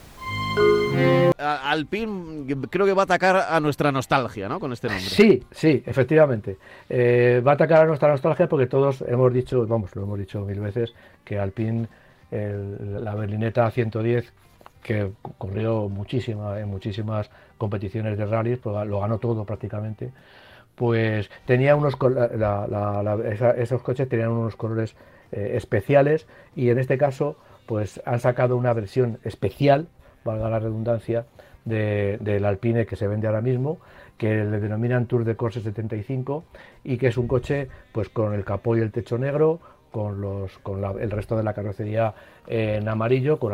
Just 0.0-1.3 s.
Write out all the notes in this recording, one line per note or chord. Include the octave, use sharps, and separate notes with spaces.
G#1 C6
F4 G#4
C#3 F3 C4